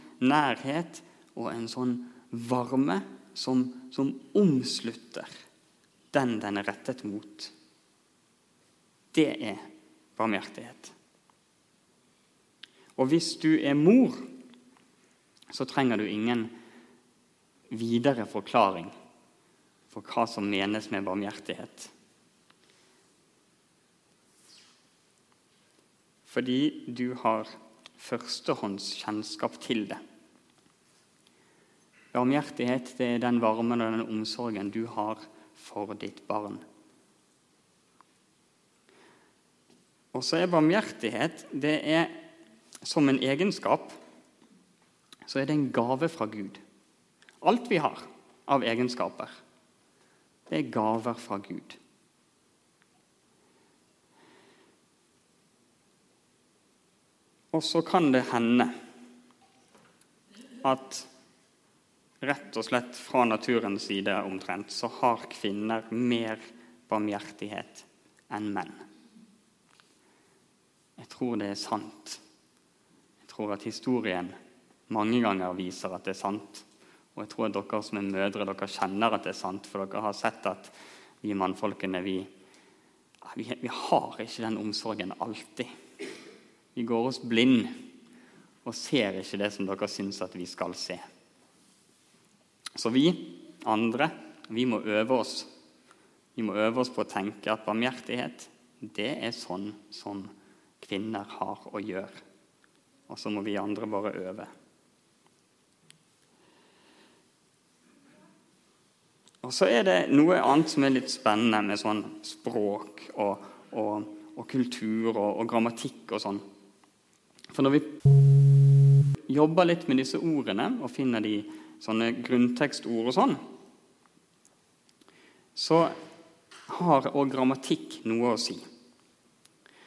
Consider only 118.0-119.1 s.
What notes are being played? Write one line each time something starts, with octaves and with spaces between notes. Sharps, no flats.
C#3